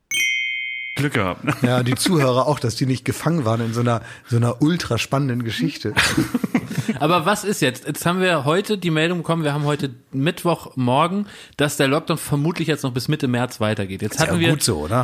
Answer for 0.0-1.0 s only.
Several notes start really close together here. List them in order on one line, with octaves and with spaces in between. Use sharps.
C#7 G7 D#7 C7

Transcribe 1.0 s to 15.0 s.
Glück gehabt. ne? Ja, die Zuhörer auch, dass die nicht gefangen waren in so einer, so einer ultra spannenden Geschichte. Aber was ist jetzt? Jetzt haben wir heute die Meldung bekommen, wir haben heute Mittwochmorgen, dass der Lockdown vermutlich jetzt noch bis Mitte März weitergeht. Jetzt Ist ja hatten wir, gut so, oder?